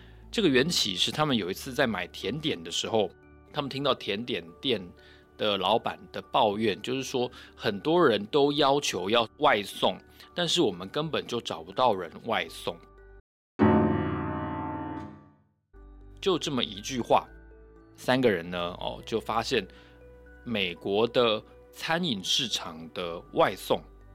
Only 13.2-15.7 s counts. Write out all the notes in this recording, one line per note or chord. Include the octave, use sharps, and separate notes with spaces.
A1 F2 G#2 D3 F#4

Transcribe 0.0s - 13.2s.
这个缘起是他们有一次在买甜点的时候，他们听到甜点店的老板的抱怨，就是说很多人都要求要外送，但是我们根本就找不到人外送，